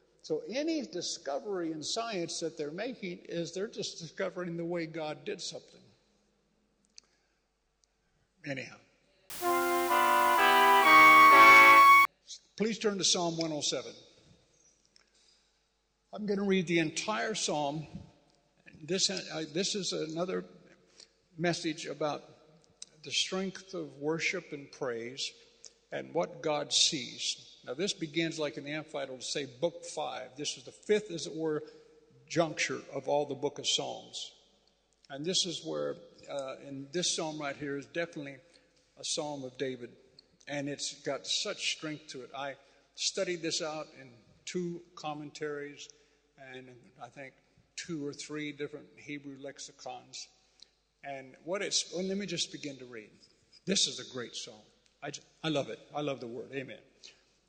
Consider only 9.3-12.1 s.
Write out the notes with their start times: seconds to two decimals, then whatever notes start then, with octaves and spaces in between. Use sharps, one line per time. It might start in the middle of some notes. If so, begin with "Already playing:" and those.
9.42 C4 F4
9.89 B3 D4 F4 B5
10.36 B3 E4 G4
10.83 A#3 D#4 G4 C#6
11.29 A3 C#4 E4 G4